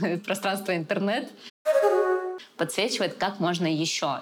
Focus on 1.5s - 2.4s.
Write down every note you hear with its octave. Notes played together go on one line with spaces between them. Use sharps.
D#5
C#5
G#4
F#4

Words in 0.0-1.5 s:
пространство интернет